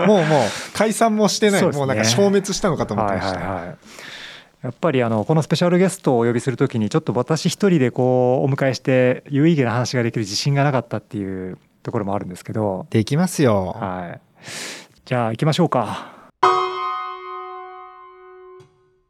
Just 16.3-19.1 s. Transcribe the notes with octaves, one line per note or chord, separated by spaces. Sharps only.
F#4 C6 C#6 D#6